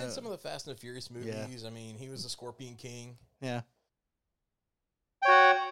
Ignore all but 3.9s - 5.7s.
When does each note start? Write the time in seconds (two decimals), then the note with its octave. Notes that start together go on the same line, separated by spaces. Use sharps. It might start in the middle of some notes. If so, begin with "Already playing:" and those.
5.22 G5
5.25 C#5
5.28 F#4
5.31 F#5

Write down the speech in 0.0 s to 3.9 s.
did some of the Fast and the Furious movies. I mean, he was the Scorpion King. yeah.